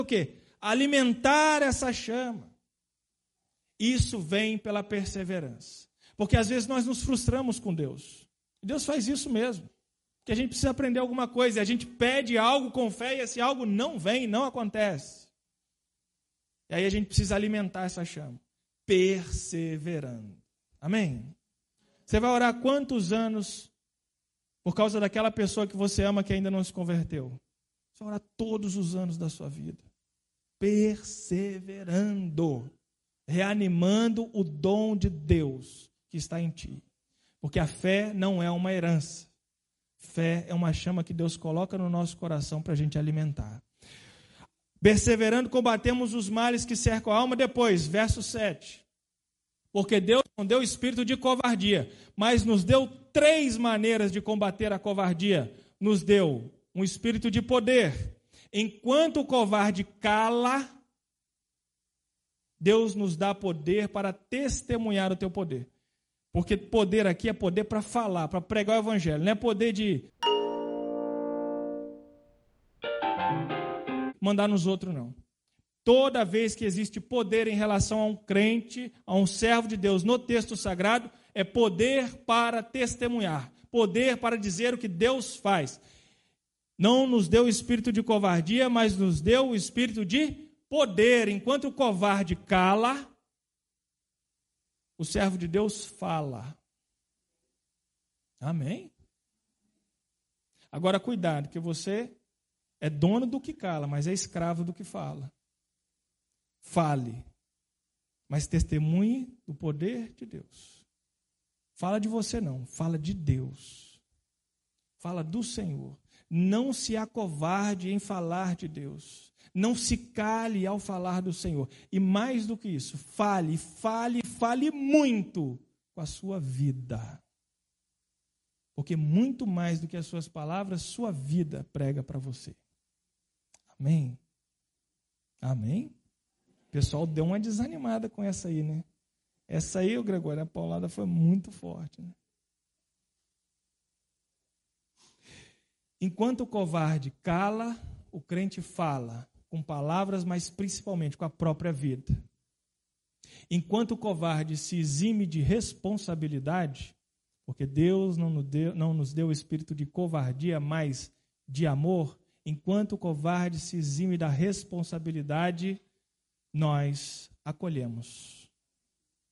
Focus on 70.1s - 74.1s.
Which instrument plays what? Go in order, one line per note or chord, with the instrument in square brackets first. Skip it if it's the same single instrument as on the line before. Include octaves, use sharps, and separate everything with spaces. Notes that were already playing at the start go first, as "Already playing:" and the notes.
[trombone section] F3 A#3 D4 [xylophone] G#4 A#5
[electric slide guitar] A#4 D5
D#4 E4 G4 G5 A5
F#2 C5 F5 G5 A5
C3 D#3 C#4 E4 G4
D#4 F4 G4 G#4 C5 F5
C4 G4 G#4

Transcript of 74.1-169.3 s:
mandar nos outros, não. Toda vez que existe poder em relação a um crente, a um servo de Deus no texto sagrado, é poder para testemunhar, poder para dizer o que Deus faz. Não nos deu o espírito de covardia, mas nos deu o espírito de poder. Enquanto o covarde cala, o servo de Deus fala. Amém? Agora, cuidado, que você é dono do que cala, mas é escravo do que fala. Fale, mas testemunhe do poder de Deus. Fala de você não, fala de Deus. Fala do Senhor. Não se acovarde em falar de Deus. Não se cale ao falar do Senhor. E mais do que isso, fale, fale, fale muito com a sua vida. Porque muito mais do que as suas palavras, sua vida prega para você. Amém? Amém? O pessoal deu uma desanimada com essa aí, né? Essa aí, o Gregório, a paulada foi muito forte, né? Enquanto o covarde cala, o crente fala com palavras, mas principalmente com a própria vida. Enquanto o covarde se exime de responsabilidade, porque Deus não nos deu, não nos deu o espírito de covardia, mas de amor, enquanto o covarde se exime da responsabilidade, nós acolhemos.